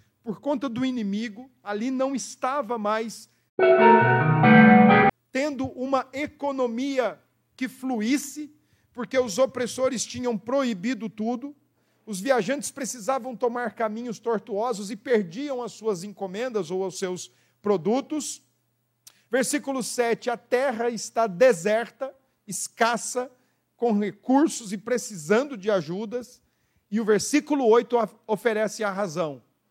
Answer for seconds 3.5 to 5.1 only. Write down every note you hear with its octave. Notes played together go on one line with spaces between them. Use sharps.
F#4 E5
A3 F#4 A4 A#4
B2
D#3
C#2 G3 A3 G4 B4 F#5
D2 B2 G3 A#3 G#4 G5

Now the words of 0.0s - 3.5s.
por conta do inimigo, ali não estava mais